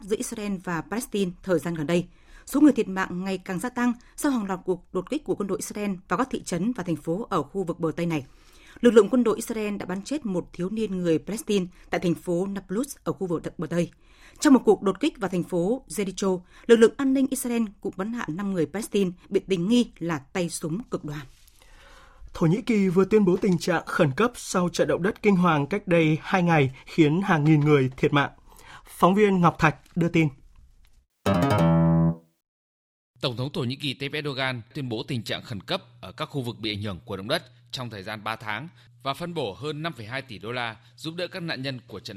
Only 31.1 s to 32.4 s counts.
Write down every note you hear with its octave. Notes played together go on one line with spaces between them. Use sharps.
G2
F2
C#3
G#2
E2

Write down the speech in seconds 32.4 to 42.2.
Tổng thống Thổ Nhĩ Kỳ Tayyip Erdogan tuyên bố tình trạng khẩn cấp ở các khu vực bị ảnh hưởng của động đất trong thời gian 3 tháng và phân bổ hơn 5,2 tỷ đô la giúp đỡ các nạn nhân của trận